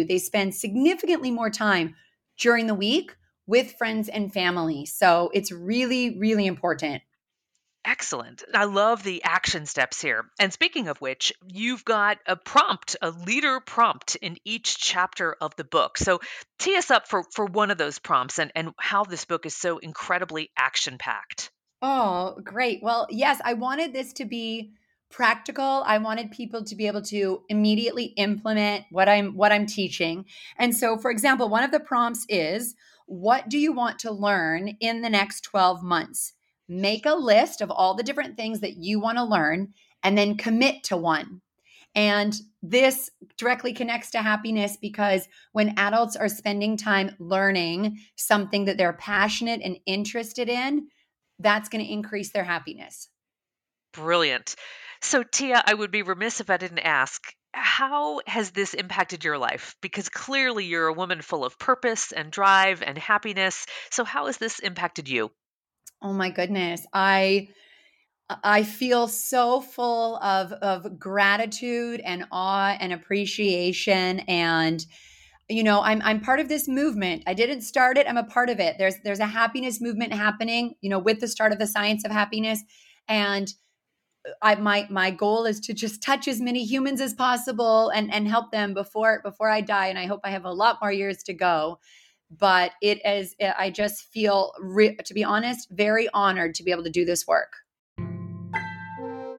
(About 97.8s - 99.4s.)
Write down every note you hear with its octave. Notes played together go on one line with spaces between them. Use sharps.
G#2 C3 E3 F3
A5 G6 B6
C4 A#4